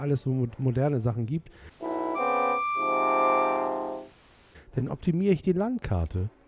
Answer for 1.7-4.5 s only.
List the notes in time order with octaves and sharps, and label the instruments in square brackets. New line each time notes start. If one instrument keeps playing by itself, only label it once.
[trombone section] B1 E4
[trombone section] C#3 B3 C4 [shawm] D6
[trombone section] G#2 C3 F3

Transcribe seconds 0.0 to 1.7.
alles so mo- moderne Sachen gibt,